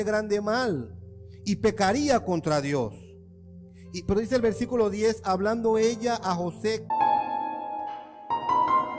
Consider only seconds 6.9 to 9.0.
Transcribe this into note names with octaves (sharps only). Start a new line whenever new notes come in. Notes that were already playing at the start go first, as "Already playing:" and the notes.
Already playing: A5
G#5
A#5
B5
C6